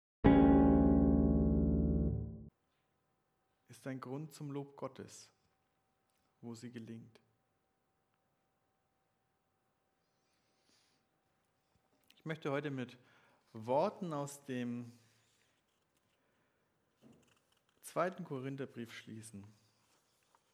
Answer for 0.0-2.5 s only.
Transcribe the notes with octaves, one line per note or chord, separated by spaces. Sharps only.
A1 D2 G3 C#4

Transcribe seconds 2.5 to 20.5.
ist ein Grund zum Lob Gottes, wo sie gelingt. Ich möchte heute mit Worten aus dem zweiten Korintherbrief schließen.